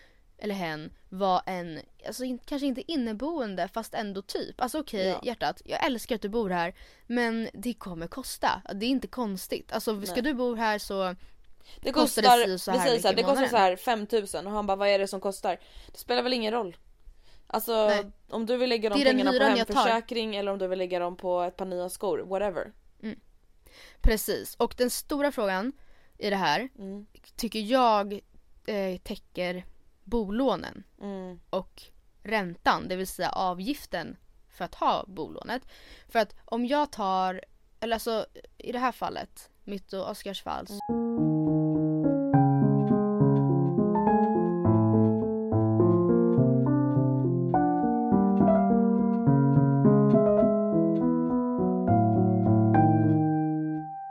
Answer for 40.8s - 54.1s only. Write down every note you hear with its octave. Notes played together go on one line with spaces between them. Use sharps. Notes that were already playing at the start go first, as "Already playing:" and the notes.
Already playing: G#5
A#3
D#3
D#3
D#3
C#4
C#3 G5
G#3
G#3
C#3
F3
G#3
A5
A3 G#5
F3
A2
A3
A3
A2
F3
A#3
C3
D4
C3
F3
D4 F#5
A#3
G3
G3 F5
E5
F5
A#3
A#3
C#3
C#3
G#3
G#3 E5
D#5
E5
G#3
E3
B3
B3
F#3
A2 F5
F#3
A2
D#3 G5
D#3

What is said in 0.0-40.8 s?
eller hen var en, alltså kanske inte inneboende fast ändå typ. Alltså okej Ja. hjärtat, jag älskar att du bor här men det kommer kosta. Det är inte konstigt. Alltså ska Nej. du bo här så Det Kostar kostar, det så här här, mycket det kostar så här 5000 och han bara vad är det som kostar? Det spelar väl ingen roll. Alltså Nej. om du vill lägga de pengarna på hemförsäkring eller om du vill lägga dem på ett par nya skor, whatever. Precis. Och den stora frågan i det här Mm. tycker jag eh, täcker bolånen Mm. och räntan, det vill säga avgiften för att ha bolånet. För att om jag tar, eller alltså i det här fallet, mitt och Oskars fall, Mm.